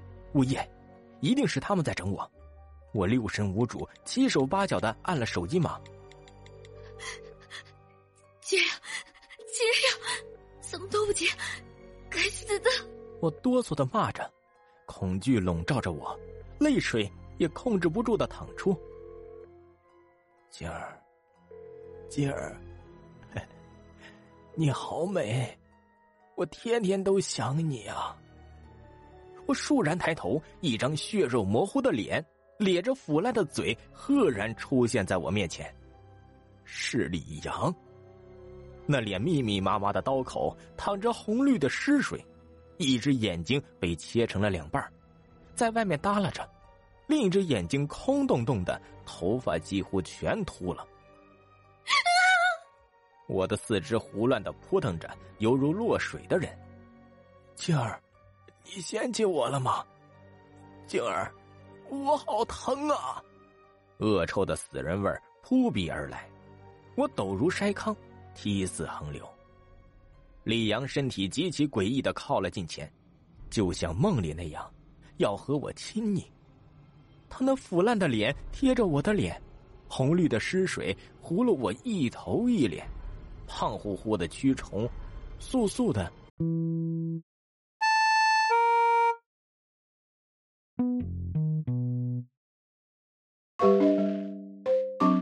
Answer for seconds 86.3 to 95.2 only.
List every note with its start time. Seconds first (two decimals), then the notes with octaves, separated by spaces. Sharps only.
86.40 E3
87.82 A5
88.51 A#4
90.79 B3
91.00 F1
91.35 D#3
91.67 B2
93.59 G3 G4 B4 F5 C#6
93.80 D4 D#5
93.98 G3
94.66 C5
95.00 F#3 C4 D4 C#6 D6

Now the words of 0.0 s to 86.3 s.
物业，一定是他们在整我。我六神无主，七手八脚的按了手机码。接呀，接呀，怎么都不接？该死的！我哆嗦的骂着。恐惧笼罩着我，泪水也控制不住的淌出。静儿，静儿，你好美，我天天都想你啊！我倏然抬头，一张血肉模糊的脸，咧着腐烂的嘴，赫然出现在我面前。是李阳，那脸密密麻麻的刀口淌着红绿的尸水，一只眼睛被切成了两半，在外面耷拉着，另一只眼睛空洞洞的，头发几乎全秃了。我的四肢胡乱的扑腾着，犹如落水的人。静儿。你嫌弃我了吗，静儿？我好疼啊！恶臭的死人味儿扑鼻而来，我抖如筛糠，涕泗横流。李阳身体极其诡异的靠了近前，就像梦里那样，要和我亲昵。他那腐烂的脸贴着我的脸，红绿的尸水糊了我一头一脸，胖乎乎的蛆虫，簌簌的。